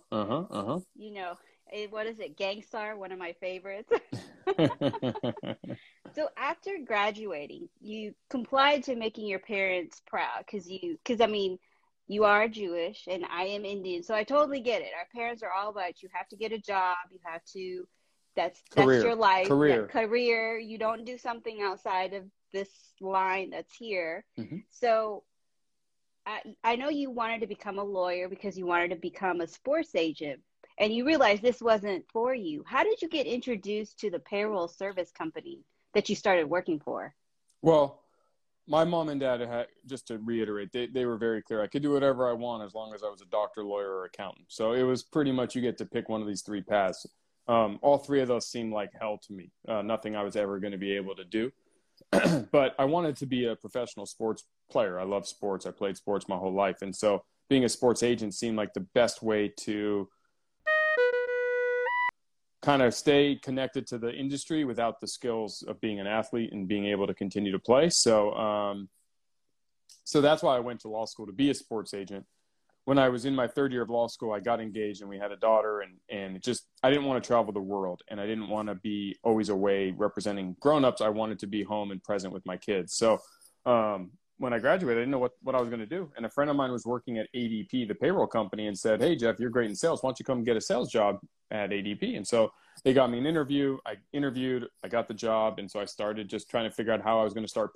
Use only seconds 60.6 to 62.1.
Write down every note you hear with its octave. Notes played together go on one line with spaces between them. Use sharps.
D#5
B4
B4
B4
B5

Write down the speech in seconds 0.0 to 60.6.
Uh huh. Uh huh. You know, Eh, what is it, Gang Starr, one of my favorites. so after graduating, you complied to making your parents proud because you, because I mean, you are Jewish and I am Indian, so I totally get it. Our parents are all about you have to get a job, you have to. That's career. that's your life, career. career. You don't do something outside of this line that's here. Mm-hmm. So I, I know you wanted to become a lawyer because you wanted to become a sports agent, and you realized this wasn't for you. How did you get introduced to the payroll service company that you started working for? Well, my mom and dad had, just to reiterate, they, they were very clear. I could do whatever I want as long as I was a doctor, lawyer, or accountant. So it was pretty much you get to pick one of these three paths. Um, all three of those seemed like hell to me. Uh, nothing I was ever going to be able to do. but I wanted to be a professional sports player. I love sports. I played sports my whole life. And so being a sports agent seemed like the best way to